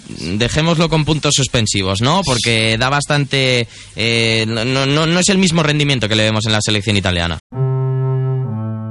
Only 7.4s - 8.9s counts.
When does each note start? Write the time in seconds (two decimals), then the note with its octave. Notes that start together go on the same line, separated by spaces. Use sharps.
7.53 C3
8.49 A2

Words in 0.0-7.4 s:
Dejémoslo con puntos suspensivos, ¿no? Porque da bastante... eh, no, no, no es el mismo rendimiento que le vemos en la selección italiana.